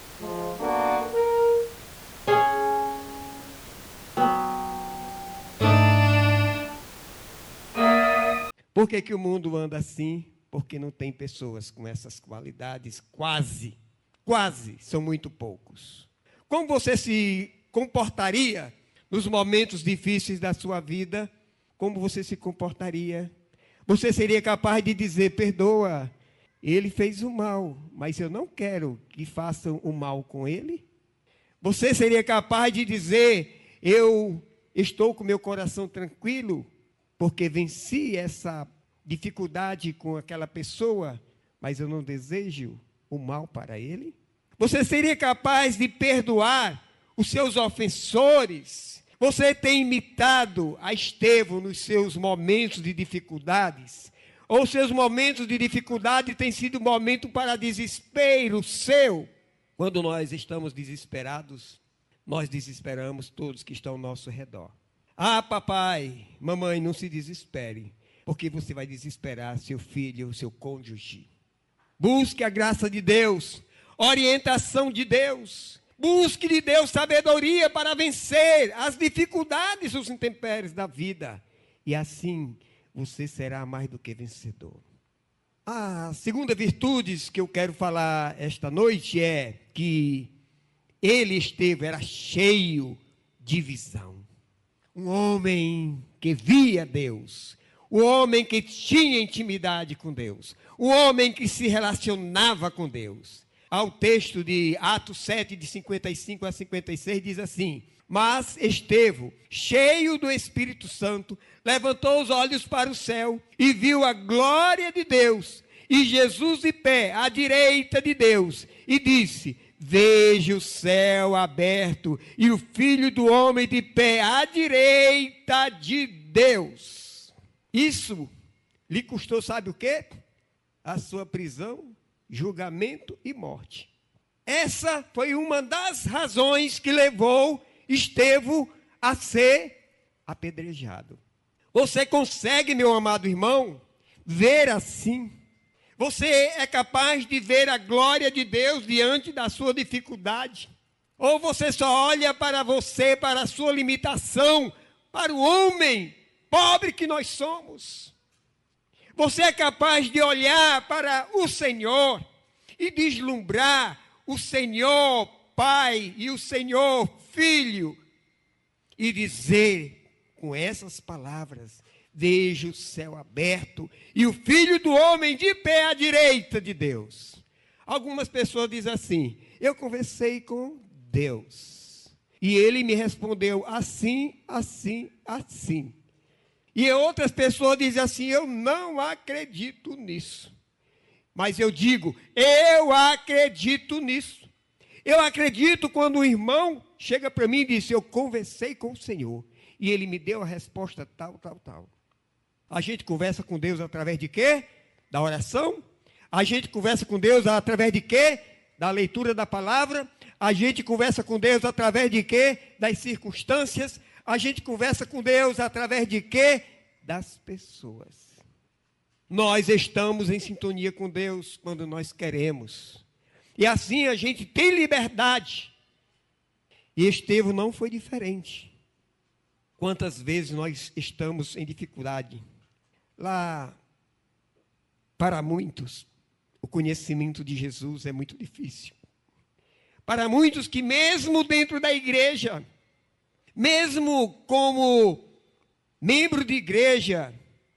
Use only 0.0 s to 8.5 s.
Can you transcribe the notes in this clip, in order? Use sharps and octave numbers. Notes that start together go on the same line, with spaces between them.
F3 G#3
A#3 B3 D4 F#4 A4
A#4
C#4 G#4
F#3 B3 G5
G#2 A3 D4 D#4 D5
A#3 D5 E5 F#5 D#6